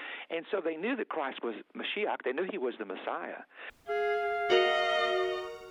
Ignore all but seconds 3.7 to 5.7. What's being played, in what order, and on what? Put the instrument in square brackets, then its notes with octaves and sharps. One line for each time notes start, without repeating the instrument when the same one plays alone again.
[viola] G#4 [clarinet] F5
[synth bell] F#4 A#4 [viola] D#5